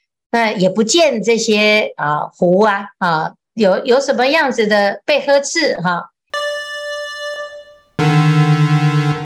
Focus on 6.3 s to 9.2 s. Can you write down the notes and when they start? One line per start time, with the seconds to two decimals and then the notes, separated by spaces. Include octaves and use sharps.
6.34 D5
7.99 D3 D#3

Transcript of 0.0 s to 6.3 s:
那也不见这些啊湖啊啊有有什么样子的被呵斥哈、